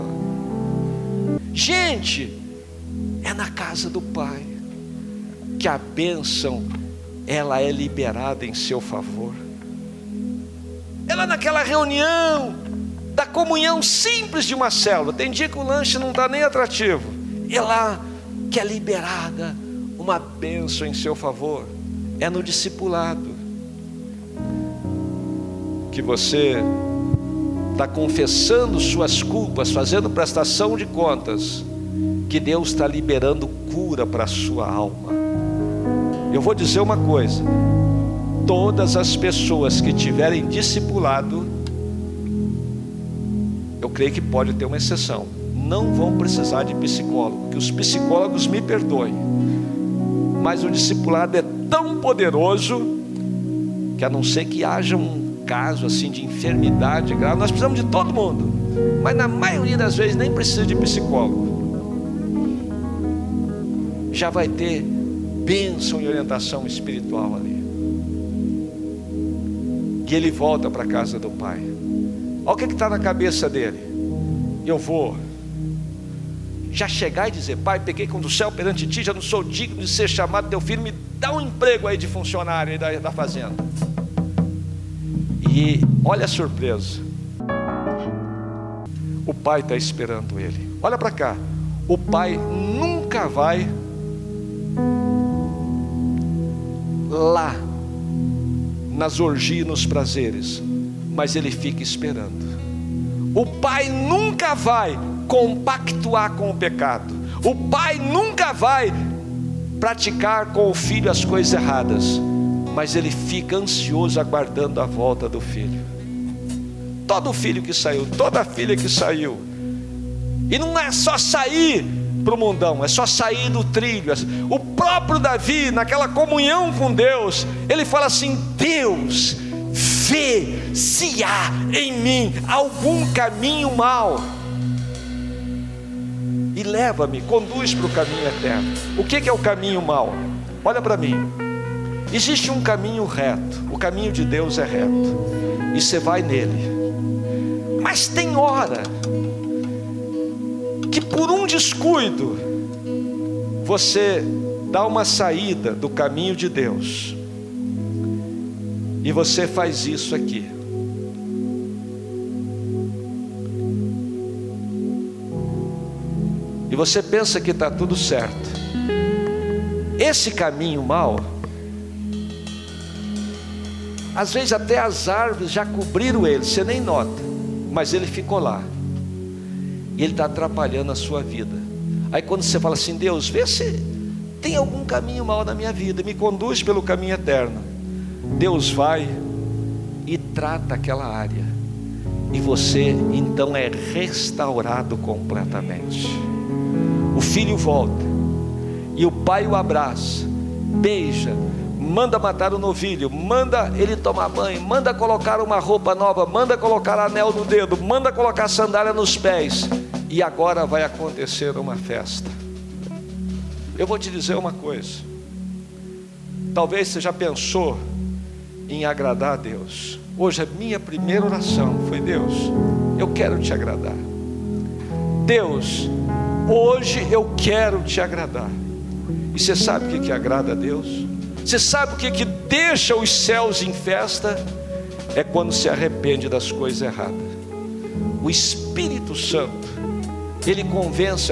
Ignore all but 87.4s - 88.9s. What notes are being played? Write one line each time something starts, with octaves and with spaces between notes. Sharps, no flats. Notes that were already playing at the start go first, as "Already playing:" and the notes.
Already playing: B2 A3
B1 C#5
B1
G#3 D5
A2